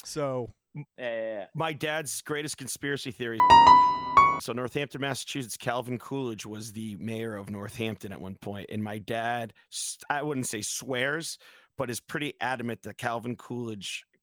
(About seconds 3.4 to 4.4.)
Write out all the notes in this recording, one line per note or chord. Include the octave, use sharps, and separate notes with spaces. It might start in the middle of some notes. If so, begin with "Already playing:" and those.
Already playing: B5
A#5
B5
C#6